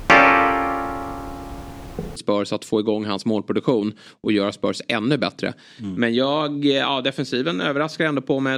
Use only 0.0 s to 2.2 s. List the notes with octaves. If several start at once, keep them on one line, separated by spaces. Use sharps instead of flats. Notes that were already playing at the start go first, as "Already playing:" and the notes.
C#4 F4 G4 A4 A#4 D5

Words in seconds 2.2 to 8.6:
Spurs att få igång hans målproduktion. Och göra Spurs ännu bättre. Mm. Men jag, ja defensiven överraskar ändå på mig.